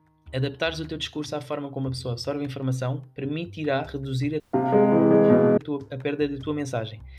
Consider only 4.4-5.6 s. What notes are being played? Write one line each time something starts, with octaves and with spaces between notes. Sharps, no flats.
C3 F5
G#3
E3
G#3
B2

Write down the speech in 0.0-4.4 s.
adaptares o teu discurso à forma como a pessoa absorve a informação permitirá reduzir a,